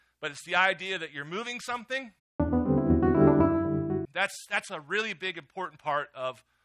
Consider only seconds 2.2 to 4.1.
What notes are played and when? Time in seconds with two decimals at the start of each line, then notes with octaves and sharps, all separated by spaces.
2.40 E2 D4
2.53 B3
2.65 D3 G3 C4
2.78 E4
2.90 E2 F#4
3.03 F#4
3.15 D3 G3 E4
3.28 D4
3.40 F#2 E4
3.65 D3 G3
3.90 F#4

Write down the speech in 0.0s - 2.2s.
but it's the idea that you're moving something.